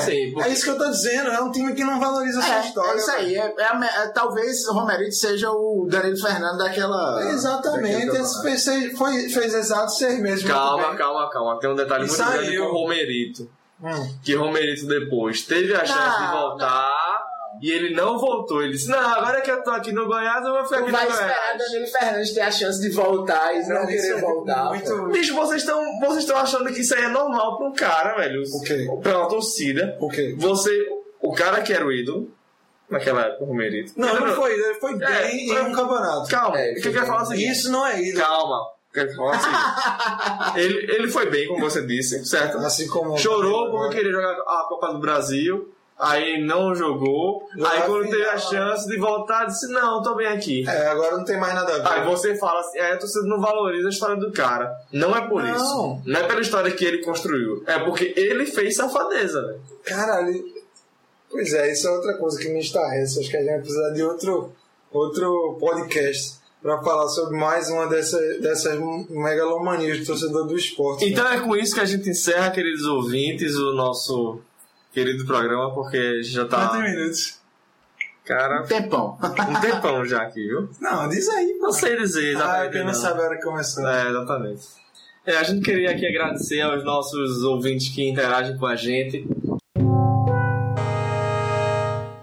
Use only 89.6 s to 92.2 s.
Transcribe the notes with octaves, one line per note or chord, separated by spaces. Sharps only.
F#2 A2 C#3 F#3 C4
B4
A#3 G#4 D#5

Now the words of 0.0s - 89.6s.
Sim, porque- É isso que eu tô dizendo, é um time que não valoriza a sua É, história. é isso aí. É, é é- talvez o Romerito seja o Danilo Fernando daquela. Exatamente, daquele esse foi, fez exato seis meses. muito Calma, calma, calma. Tem um detalhe E muito saiu. grande com o Romerito. Hum. Que Romerito depois teve a chance de Não, voltar e ele não voltou. Ele disse: Não, agora que eu tô aqui no Goiás, eu vou ficar aqui Tu vai no esperar Goiás. Danilo Fernandes ter a chance de voltar e não Isso querer é voltar. muito- Bicho, vocês estão vocês achando que isso aí é normal pra um cara, velho. O quê? Pra uma torcida. O quê? Você, o cara que era o ídolo, naquela época, o Romerito. Não, ele não foi, ele foi É, bem foi- em um campeonato. Calma, É, o que eu quero falar seguinte. Isso não é ídolo. Calma. Eu quero falar o seguinte. ele, ele foi bem, como você disse, certo? Assim como. Chorou porque queria jogar a Copa do Brasil. Aí não jogou. Jogar aí quando teve a chance de voltar, disse: Não, tô bem aqui. É, agora não tem mais nada a ver. Aí você fala assim: é, torcida não valoriza a história do cara. Não é por Não. isso. Não é pela história que ele construiu. É porque ele fez safadeza, velho. Caralho. Pois é, isso é outra coisa que me estarrece. Acho que a gente vai precisar de outro, outro podcast para falar sobre mais uma dessa, dessas megalomanias do torcedor do esporte. Então é com isso que a gente encerra, queridos ouvintes, o nosso querido programa, porque já tá. Quantos minutos? Cara, Um tempão. um tempão já aqui, viu? Não, diz aí. Não sei dizer Ah, exatamente. quem não sabe a hora que começou. É, exatamente. É, a gente queria aqui agradecer aos nossos ouvintes que interagem com a gente.